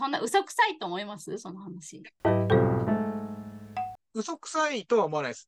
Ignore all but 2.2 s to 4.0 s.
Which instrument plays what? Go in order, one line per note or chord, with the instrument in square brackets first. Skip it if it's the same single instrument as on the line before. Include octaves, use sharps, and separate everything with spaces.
[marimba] G#2 F#3 B4 [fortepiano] E4 G4 D#5
[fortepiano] B1 F2 G3 [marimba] A4 C5
[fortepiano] G#2 A3
[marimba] F#5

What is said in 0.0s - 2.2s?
そんな嘘くさいと思います？その話。